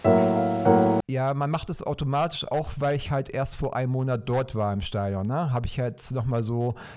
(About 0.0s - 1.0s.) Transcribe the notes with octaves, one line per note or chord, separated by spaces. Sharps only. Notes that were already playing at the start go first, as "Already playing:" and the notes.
A2 F#3 A#3 E5
F5
A2 F#3 A#3 F#5